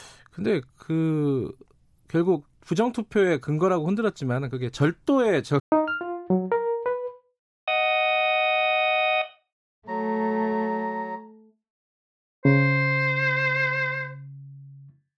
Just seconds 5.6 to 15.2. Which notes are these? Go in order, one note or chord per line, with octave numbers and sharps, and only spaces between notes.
D#4
F6
F4
F#3
A#4
B4
D#5 F#5 D#6
F#3 A3 A#5
C#3 C5